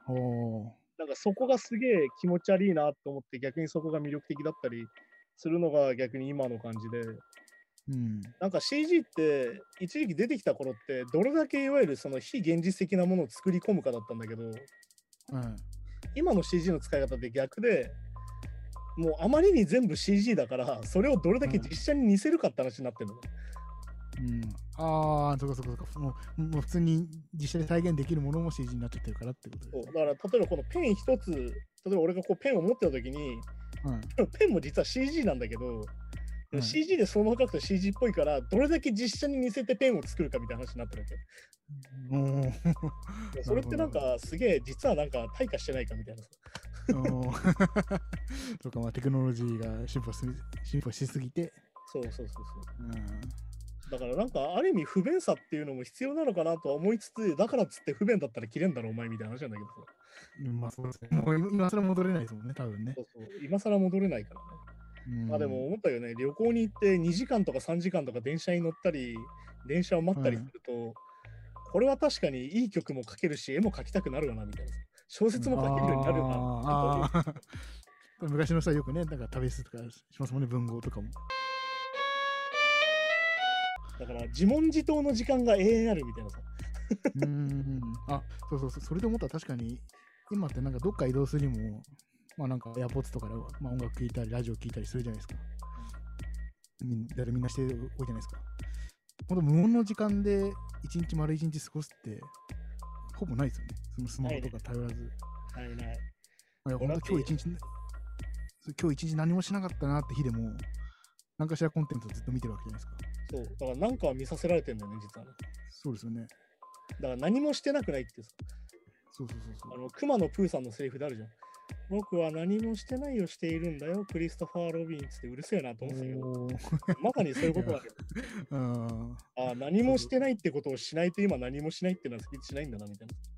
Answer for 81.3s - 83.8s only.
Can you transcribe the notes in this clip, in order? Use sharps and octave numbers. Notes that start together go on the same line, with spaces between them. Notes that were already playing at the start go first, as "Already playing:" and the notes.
Already playing: C5
C#5
D5
D#5
E5
F#5